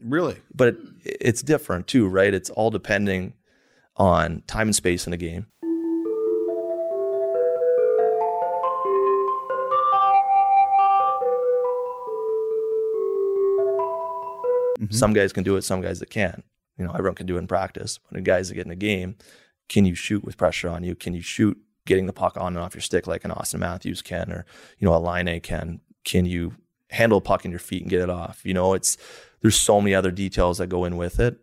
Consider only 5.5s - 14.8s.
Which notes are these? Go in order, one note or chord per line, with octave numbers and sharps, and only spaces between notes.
E4
E4
A4
F4
E5
E5
G4
E5
B4
B4
A4
F5
A5
C5
C6
G4
C6
C6
C5
D6
G5
G5
G5
G5
D6
C5
B4
B4
B5
B5
A4
A4
A4
A4
G4
G4
G4
E5
B5
B5
B5
B4